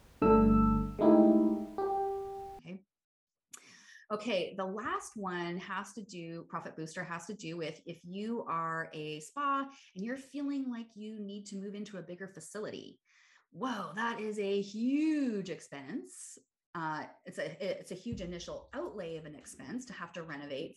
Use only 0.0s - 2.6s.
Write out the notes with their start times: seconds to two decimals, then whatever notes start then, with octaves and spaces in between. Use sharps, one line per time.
0.22 G1 G2 D3 A3 A4 E6
0.99 G#3 A3 D#4 E4 G4
1.78 G4